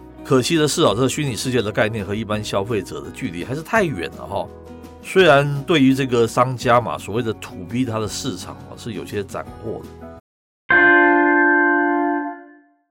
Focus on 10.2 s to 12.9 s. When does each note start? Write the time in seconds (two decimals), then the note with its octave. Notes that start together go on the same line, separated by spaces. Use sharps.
10.70 D4 F4 C5